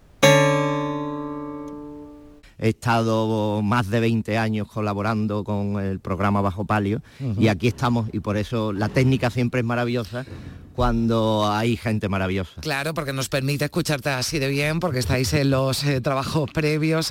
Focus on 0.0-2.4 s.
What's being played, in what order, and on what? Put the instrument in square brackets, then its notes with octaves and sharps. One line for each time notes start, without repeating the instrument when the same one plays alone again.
[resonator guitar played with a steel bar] D3 [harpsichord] C#4